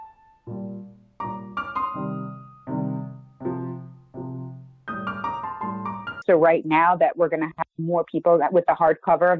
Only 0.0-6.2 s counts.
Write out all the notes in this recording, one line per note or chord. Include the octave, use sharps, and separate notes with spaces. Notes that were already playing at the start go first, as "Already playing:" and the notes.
Already playing: A5
A#2 G3
A#2 G3 A#5 D6
D6 F6
C6 D#6
C3 D#3 G3
C3 D#3 G3
C3 F3
C3 F3
A2 G3 D#6 G6
D6 F6
A#5 D6
A5 C6
A2 G3 A5 C6
A#5 D6
F6